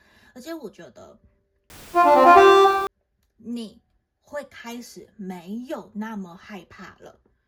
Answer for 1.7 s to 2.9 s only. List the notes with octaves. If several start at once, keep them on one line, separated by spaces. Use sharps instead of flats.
F4
D4
C4
F4
G4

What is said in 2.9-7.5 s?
你会开始没有那么害怕了。